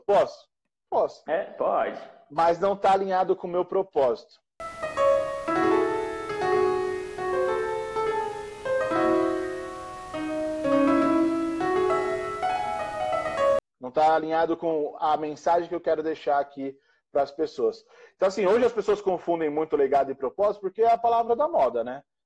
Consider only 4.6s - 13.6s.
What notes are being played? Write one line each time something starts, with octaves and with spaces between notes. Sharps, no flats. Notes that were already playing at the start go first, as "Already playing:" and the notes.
Already playing: E5
D#5
C#5
E4
F#4
G#4
A4
G#4
F#4
G#4
F#4
C5
A4
A4
G#4
C5
D#5
E4
F#4
D#4
C#4
D#4
E4
E4
F#4
G#4
E5
F#5
G#5
D#5
F#5
E5
D#5
C#5